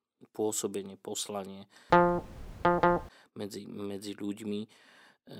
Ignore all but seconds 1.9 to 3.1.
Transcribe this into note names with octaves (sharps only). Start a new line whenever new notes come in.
F3
F3
F3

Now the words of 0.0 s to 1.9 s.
pôsobenie, poslanie